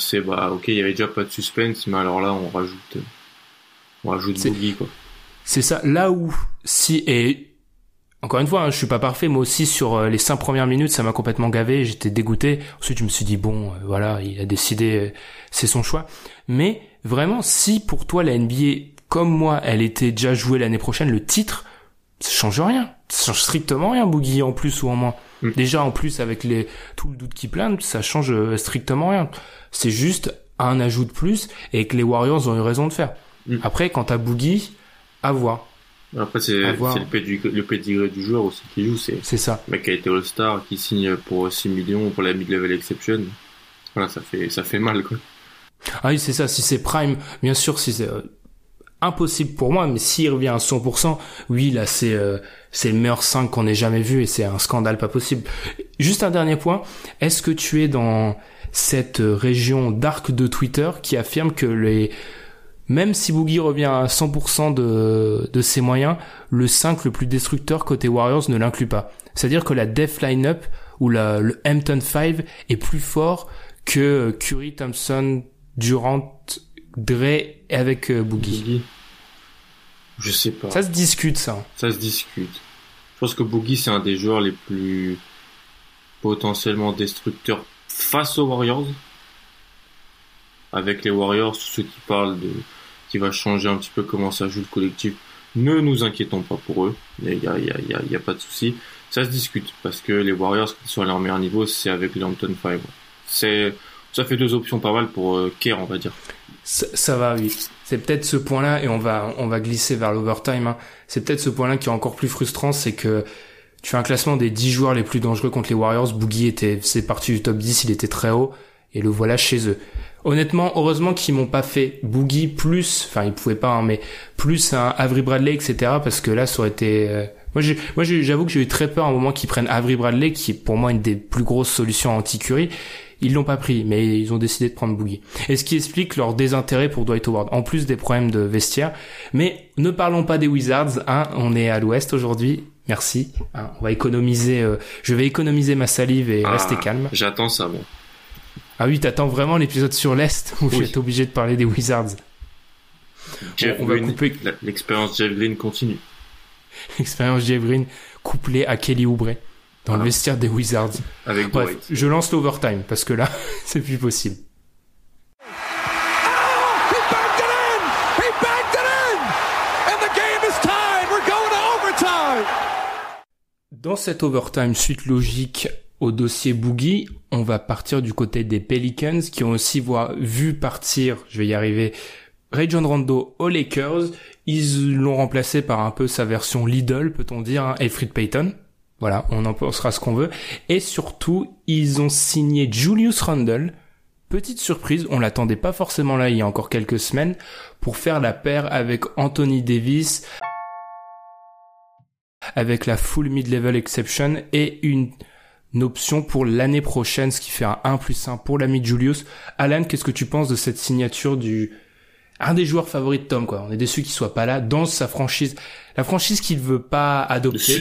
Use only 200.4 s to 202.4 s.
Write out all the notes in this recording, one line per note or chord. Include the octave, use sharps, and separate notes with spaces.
F5 A5 C#6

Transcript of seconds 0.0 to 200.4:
C'est, bah, ok, il y avait déjà pas de suspense, mais alors là, on rajoute, on rajoute Boogie, quoi. C'est ça, là où, si, et encore une fois, hein, je suis pas parfait, moi aussi sur euh, les cinq premières minutes, ça m'a complètement gavé, j'étais dégoûté. Ensuite, je me suis dit, bon, euh, voilà, il a décidé, euh, c'est son choix. Mais vraiment, si pour toi, la NBA, comme moi, elle était déjà jouée l'année prochaine, le titre, ça change rien. Ça change strictement rien, Boogie, en plus ou en moins. Mm. Déjà, en plus, avec les, tout le doute qui plane, ça change euh, strictement rien. C'est juste un ajout de plus et que les Warriors ont eu raison de faire. Mm. Après, quant à Boogie, à voir. Après, c'est, le pédigré, le pédigré du joueur aussi qui joue. C'est C'est ça. le mec qui a été All-Star, qui signe pour 6 millions pour la mid-level exception. Voilà, ça fait, ça fait mal, quoi. Ah oui, c'est ça. Si c'est Prime, bien sûr, si c'est euh, impossible pour moi, mais s'il revient à 100%, oui, là, c'est euh, c'est le meilleur 5 qu'on ait jamais vu et c'est un scandale pas possible. Juste un dernier point. Est-ce que tu es dans cette euh, région dark de Twitter qui affirme que les même si Boogie revient à 100% de, de ses moyens, le 5 le plus destructeur côté Warriors ne l'inclut pas? C'est-à-dire que la Def Lineup ou la, le Hampton 5 est plus fort que euh, Curry, Thompson, Durant, Dre avec euh, Boogie. Boogie. Je sais pas. Ça se discute ça. Ça se discute. Je pense que Boogie, c'est un des joueurs les plus potentiellement destructeurs face aux Warriors. Avec les Warriors, ceux qui parlent de qui va changer un petit peu comment ça joue le collectif, ne nous inquiétons pas pour eux. Il y a, y a, il y a, il y a pas de souci. Ça se discute parce que les Warriors, ils sont à leur meilleur niveau, c'est avec les Hampton 5. C'est ça fait deux options pas mal pour euh, Kerr, on va dire. Ça, ça va, oui. C'est peut-être ce point-là, et on va, on va glisser vers l'overtime. hein. C'est peut-être ce point-là qui est encore plus frustrant, c'est que tu fais un classement des 10 joueurs les plus dangereux contre les Warriors. Boogie était, c'est parti du top 10, il était très haut, et le voilà chez eux. Honnêtement, heureusement qu'ils m'ont pas fait Boogie plus, enfin ils pouvaient pas, hein, mais plus un Avery Bradley, etc. Parce que là, ça aurait été. euh, Moi, j'avoue que j'ai eu très peur à un moment qu'ils prennent Avery Bradley, qui est pour moi une des plus grosses solutions anti-Curry. Ils l'ont pas pris, mais ils ont décidé de prendre Boogie. Et ce qui explique leur désintérêt pour Dwight Howard, en plus des problèmes de vestiaire. Mais ne parlons pas des Wizards, hein, on est à l'ouest aujourd'hui. Merci. hein, on va économiser. euh, je vais économiser ma salive et Ah, rester calme. J'attends ça, bon. Ah oui, t'attends vraiment l'épisode sur l'est où je vais être obligé de parler des Wizards. Jeff on va Green, couper. l'expérience Jeff Green continue. Expérience Jeff Green couplée à Kelly Oubre dans le ah. vestiaire des Wizards. Avec Bref, je lance l'overtime parce que là, c'est plus possible. Dans cet overtime, suite logique au dossier Boogie, on va partir du côté des Pelicans qui ont aussi vu partir, je vais y arriver, Ray John Rondo aux Lakers. Ils l'ont remplacé par un peu sa version Lidl, peut-on dire, hein, Alfred Payton. Voilà, on en pensera ce qu'on veut. Et surtout, ils ont signé Julius Randle. Petite surprise, on l'attendait pas forcément là il y a encore quelques semaines, pour faire la paire avec Anthony Davis,